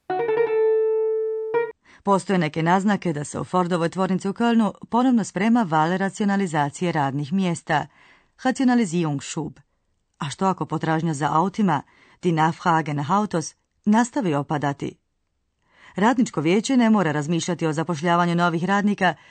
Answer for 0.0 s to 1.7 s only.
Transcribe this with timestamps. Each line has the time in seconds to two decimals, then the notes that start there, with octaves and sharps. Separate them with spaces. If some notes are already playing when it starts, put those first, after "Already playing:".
0.10 F#4
0.19 A#4
0.28 A4
0.37 A#4
0.47 A4
1.54 A#4